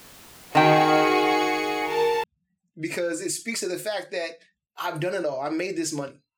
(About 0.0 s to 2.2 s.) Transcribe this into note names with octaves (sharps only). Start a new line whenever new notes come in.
D#3 F#4 G#4 G5 C#7
A#4 A5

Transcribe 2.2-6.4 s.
Because it speaks to the fact that I've done it all. I made this money,